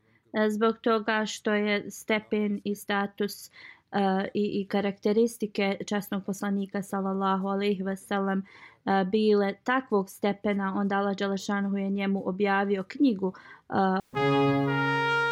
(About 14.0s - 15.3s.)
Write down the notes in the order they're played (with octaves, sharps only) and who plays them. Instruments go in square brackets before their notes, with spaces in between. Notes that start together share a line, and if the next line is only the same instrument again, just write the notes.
[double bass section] C#3 [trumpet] G#4
[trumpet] A#4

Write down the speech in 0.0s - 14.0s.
E, zbog toga što je stepen i status e, i, i karakteristike časnog poslanika sallallahu alejhi wasallam uh, e, bile takvog stepena onda Allah dželle je njemu objavio knjigu